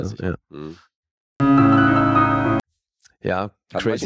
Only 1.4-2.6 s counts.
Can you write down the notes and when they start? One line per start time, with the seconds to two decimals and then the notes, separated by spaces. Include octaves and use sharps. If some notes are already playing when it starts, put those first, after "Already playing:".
Already playing: C#3
1.57 A2 E6
1.72 E6
1.77 F#6
1.87 D#4
1.96 E6
2.15 D#4 D#6
2.44 A2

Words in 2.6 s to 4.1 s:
ja Hat crazy.